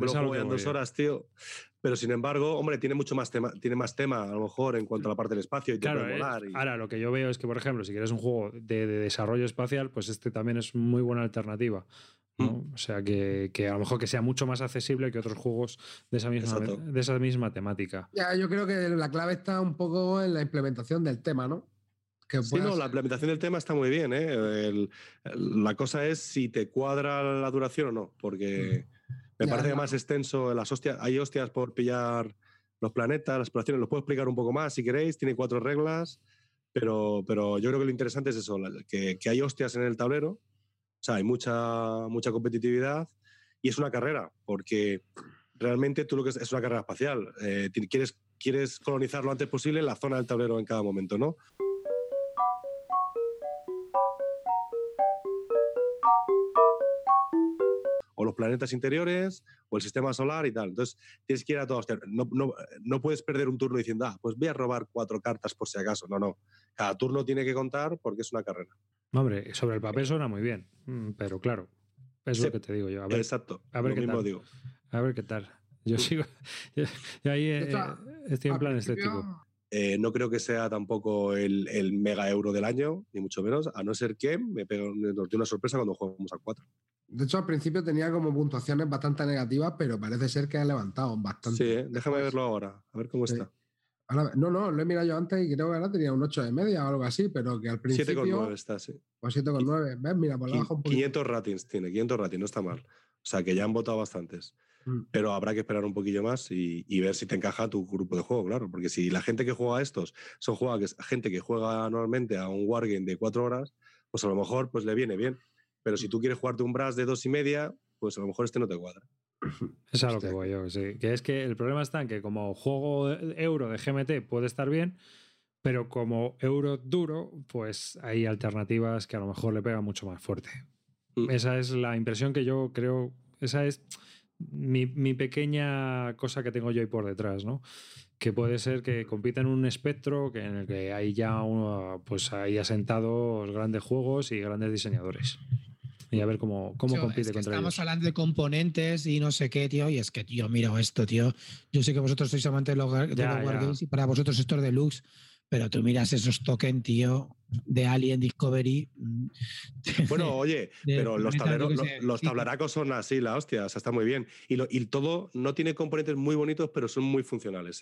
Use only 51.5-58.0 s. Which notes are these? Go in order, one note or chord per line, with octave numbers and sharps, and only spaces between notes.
G4
B4 D5
C#5
F#5 B5 D6
C#5
F#5 C#6
A#4
D5 F#5
F#4
C#5 G5 B5 D6
C#5
F#5 A#5
A#4
D5 G5
G4
A#4 D5
B4
F#5 A#5 D6
G4
A#4 E5 B5 D6
C#5
G5 C#6
E4
G4 B4
C#5